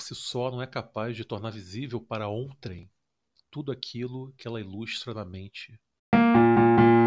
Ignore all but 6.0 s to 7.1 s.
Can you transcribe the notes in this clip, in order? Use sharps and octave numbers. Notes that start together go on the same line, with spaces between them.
A#3
A#2
A#2
A#2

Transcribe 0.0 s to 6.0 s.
si só não é capaz de tornar visível para outrem tudo aquilo que ela ilustra na mente